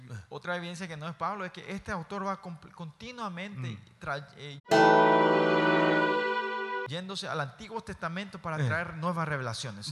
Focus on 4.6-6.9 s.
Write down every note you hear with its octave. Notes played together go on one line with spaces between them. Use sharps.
E3 F#3 A3 D#4 E4 G4 B4 G5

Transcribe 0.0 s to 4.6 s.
otra evidencia que no es Pablo es que este autor va comp- continuamente tra- eh,